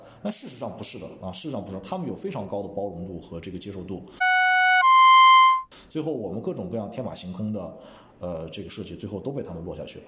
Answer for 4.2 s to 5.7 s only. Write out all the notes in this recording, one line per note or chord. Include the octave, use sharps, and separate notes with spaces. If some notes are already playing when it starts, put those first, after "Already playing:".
Already playing: F#5
C6